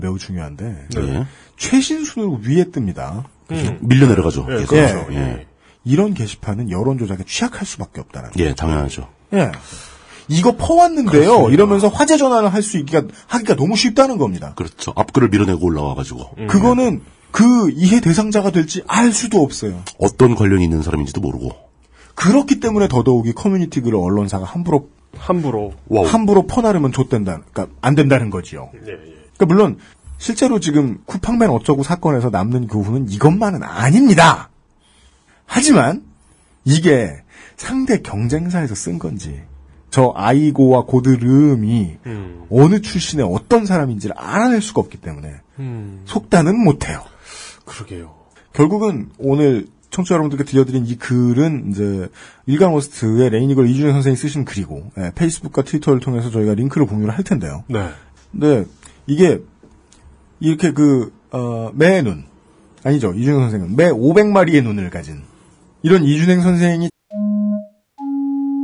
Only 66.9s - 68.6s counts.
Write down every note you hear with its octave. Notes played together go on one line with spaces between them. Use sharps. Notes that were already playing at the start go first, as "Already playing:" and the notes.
G#3
C#4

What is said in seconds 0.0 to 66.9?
매우 중요한데 예. 최신 순으로 위에 뜹니다 음. 밀려 내려가죠. 예, 계속. 그렇죠. 예. 예. 이런 게시판은 여론 조작에 취약할 수밖에 없다는 예, 당연하죠. 예 이거 퍼왔는데요 이러면서 화제 전환을 할수 있기가 하기가 너무 쉽다는 겁니다 그렇죠. 앞글을 밀어내고 올라와가지고 음. 그거는 그 이해 당사자가 될지 알 수도 없어요. 어떤 관련이 있는 사람인지도 모르고. 그렇기 때문에 더더욱이 커뮤니티 글을 언론사가 함부로 함부로. wow. 함부로 퍼나르면 좆된다. 그러니까 안 된다는 거지요. 예, 예. 그러니까 물론 실제로 지금 쿠팡맨 어쩌고 사건에서 남는 교훈은 이것만은 아닙니다. 하지만 이게 상대 경쟁사에서 쓴 건지 저 아이고와 고드름이 음. 어느 출신의 어떤 사람인지를 알아낼 수가 없기 때문에 음. 속단은 못해요. 그러게요. 결국은 오늘 청취자 여러분들께 들려드린 이 글은 이제 일간 워스트의 레이니걸 이준영 선생이 쓰신 글이고 예, 페이스북과 트위터를 통해서 저희가 링크를 공유를 할 텐데요. 네. 근데 이게 이렇게 그 어, 매의 눈 아니죠 이준영 선생은 매 500마리의 눈을 가진 이런 이준행 선생이